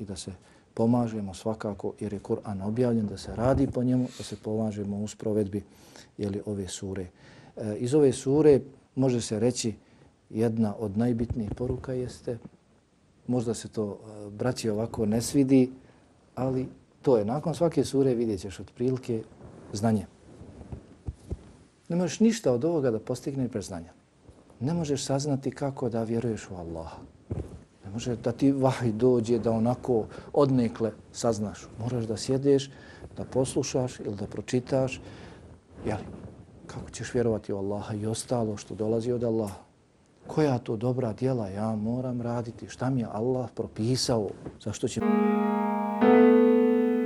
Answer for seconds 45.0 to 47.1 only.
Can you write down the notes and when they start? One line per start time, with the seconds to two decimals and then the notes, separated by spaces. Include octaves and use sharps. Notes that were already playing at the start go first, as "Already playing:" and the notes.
Already playing: G#3 A#3
46.01 A3 B3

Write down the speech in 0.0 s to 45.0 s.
da se pomažemo svakako, jer je Kur'an objavljen, da se radi po njemu, da se pomažemo u sprovedbi jeli, ove sure. E, iz ove sure može se reći jedna od najbitnijih poruka jeste možda se to e, braći ovako ne svidi, ali to je. Nakon svake sure vidjet ćeš otprilike znanje. Ne možeš ništa od ovoga da postigne bez znanja. Ne možeš saznati kako da vjeruješ u Allaha. Ne može da ti vahaj dođe da onako odnekle saznaš. Moraš da sjedeš, da poslušaš ili da pročitaš. Jeli, kako ćeš vjerovati u Allaha i ostalo što dolazi od Allaha? Koja to dobra djela ja moram raditi, šta mi je Allah propisao, zašto će